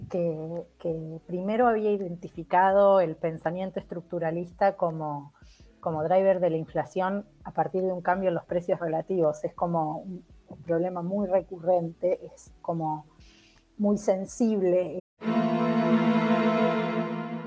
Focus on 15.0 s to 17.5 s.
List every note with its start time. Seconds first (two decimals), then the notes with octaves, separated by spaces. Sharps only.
15.22 E3 A3 A#3 F4 B4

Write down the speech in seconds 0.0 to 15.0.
que, primero había identificado el pensamiento estructuralista como, como driver de la inflación a partir de un cambio en los precios relativos. Es como un, problema muy recurrente, es como muy sensible